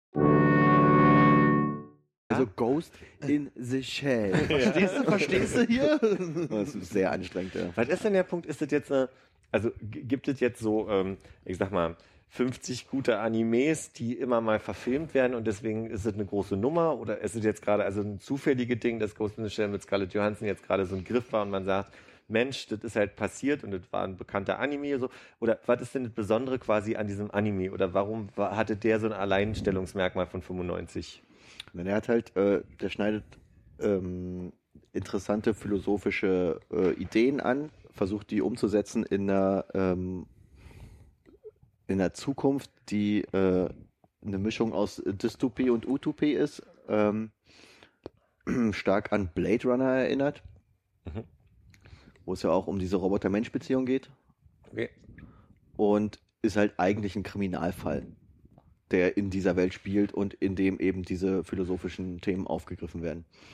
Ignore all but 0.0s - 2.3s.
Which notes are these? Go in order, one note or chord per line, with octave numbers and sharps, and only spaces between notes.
A1 D2 F#3 F#4